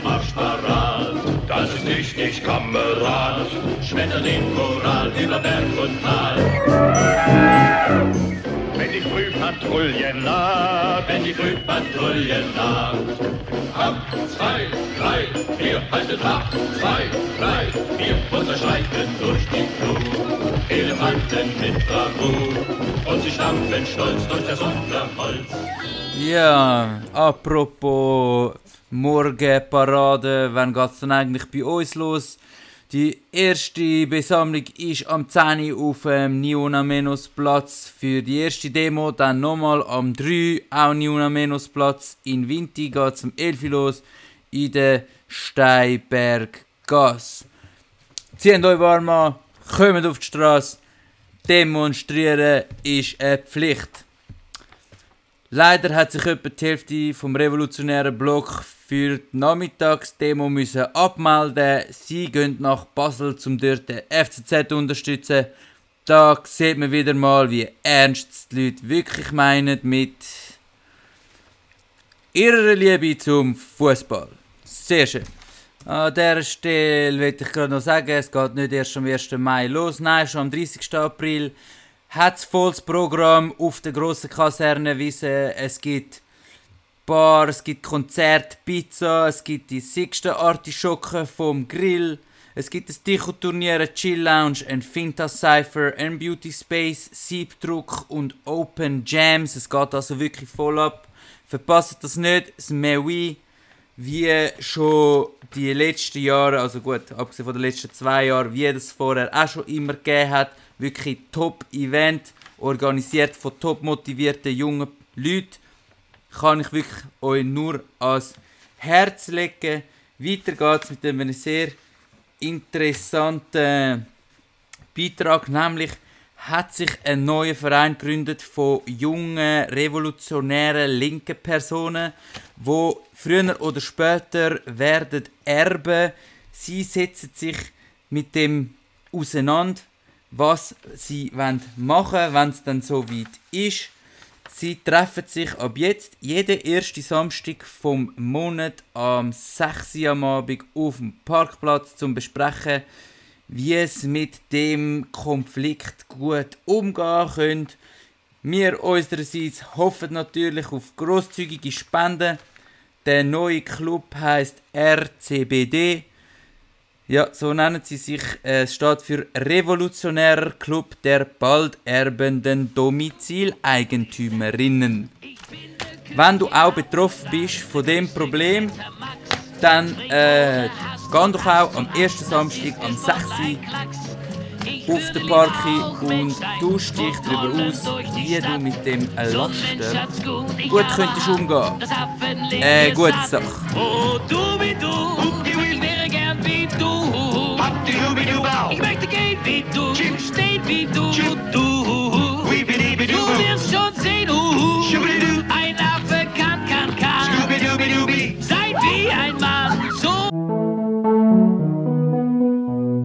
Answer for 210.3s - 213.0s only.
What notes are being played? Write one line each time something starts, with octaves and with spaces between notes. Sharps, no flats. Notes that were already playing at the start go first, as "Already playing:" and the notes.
Already playing: E3
A3
A3
A3
F#3
D#3
B3
B3
B3
B2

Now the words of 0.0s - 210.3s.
Marsch parat. Das ist wichtig, Kamerad. Schmettert den Choral über Berg und Tal. Wenn die Frühpatrouille naht, wenn die Frühpatrouille naht. Ab, zwei, drei, vier, haltet wach. Zwei, drei, vier, schreiten durch die Flur. Elefanten mit Bravour. Und sie stampfen stolz durch das Unterholz. Ja, apropos Morgenparade, wann geht es dann eigentlich bei uns los? Die erste Besammlung ist am 10 Uhr auf dem Niona Menos Platz für die erste Demo. Dann nochmal am 3 auch Niona Menos Platz. In Vinti geht es um 11 Uhr los in der Steinberggasse. Zieht euch warm an, kommt auf die Straße. Demonstrieren ist eine Pflicht. Leider hat sich etwa die Hälfte vom revolutionären Block für die Nachmittagsdemo müssen abmelden. Sie gehen nach Basel, um dort den FCZ unterstützen. Da sieht man wieder mal, wie ernst die Leute wirklich meinen mit ihrer Liebe zum Fußball. Sehr schön. An dieser Stelle möchte ich gerade noch sagen, es geht nicht erst am 1. Mai los, nein, schon am 30. April hat es volles Programm auf der grossen Kaserne wissen. Es gibt Bar, es gibt Konzert, Pizza, es gibt die sechsten Artischocken vom Grill, es gibt das Ticho-Turnier, eine Chill Lounge, ein Finta Cypher, ein Beauty Space, Siebdruck und Open Jams. Es geht also wirklich voll ab. Verpasst das nicht, das Mewi, wie schon die letzten Jahre, also gut, abgesehen von den letzten zwei Jahren, wie das vorher auch schon immer gegeben hat. Wirklich Top-Event, organisiert von top motivierten jungen Leuten kann ich wirklich euch nur ans Herz legen. Weiter geht's mit einem sehr interessanten Beitrag, nämlich hat sich ein neuer Verein gegründet von jungen, revolutionären, linken Personen, wo früher oder später werden erben. Sie setzen sich mit dem auseinander, was sie machen wollen, wenn es dann so weit ist. Sie treffen sich ab jetzt jeden ersten Samstag vom Monat am 6 Uhr am Abend auf dem Parkplatz zum besprechen, wie es mit dem Konflikt gut umgehen könnte. Wir unsererseits hoffen natürlich auf großzügige Spenden. Der neue Club heißt RCBD. Ja, so nennen sie sich. Es steht für Revolutionärer Club der bald erbenden Domizileigentümerinnen. Wenn du auch betroffen bist von dem Problem, dann äh, geh doch auch am ersten Samstag am 6. Auf den Parki und tausch dich darüber aus, wie du mit dem Laster gut könntest umgehen. Äh, gute Sache. Oh, du wie du, ich wäre gern wie du. Ich möchte gehen wie du, stehen wie du, du. Du wirst schon sehen, uh,